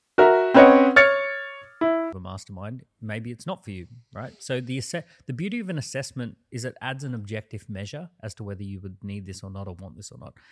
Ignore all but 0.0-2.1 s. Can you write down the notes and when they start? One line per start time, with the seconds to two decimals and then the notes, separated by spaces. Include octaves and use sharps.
0.18 F#4 A#4 E5
0.54 C4 C#4 B4 C#5 D#5 F#5
0.96 C#5 F6 A6 C#7
1.81 E4